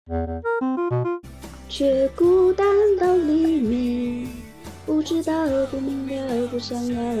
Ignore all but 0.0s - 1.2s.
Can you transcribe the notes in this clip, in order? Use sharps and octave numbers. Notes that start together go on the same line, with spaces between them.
E2
E2
A#4
C4
F4
B2
F4